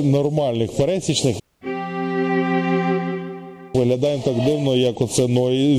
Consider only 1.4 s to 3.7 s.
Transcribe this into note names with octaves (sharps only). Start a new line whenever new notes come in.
F3 C4 G4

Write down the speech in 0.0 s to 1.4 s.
нормальних, пересічних